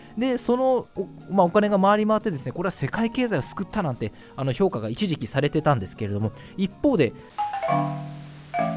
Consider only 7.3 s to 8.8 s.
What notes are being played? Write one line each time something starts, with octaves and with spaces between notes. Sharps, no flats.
G#5
G5
E5
D3 F#3 B3 D4 F5
F5
E3 A3 C#4 E5